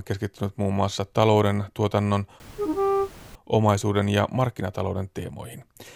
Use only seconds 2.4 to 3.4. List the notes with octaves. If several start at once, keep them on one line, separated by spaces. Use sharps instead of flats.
G#4
D#4
G4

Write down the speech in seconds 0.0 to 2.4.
keskittynyt muun muassa talouden, tuotannon,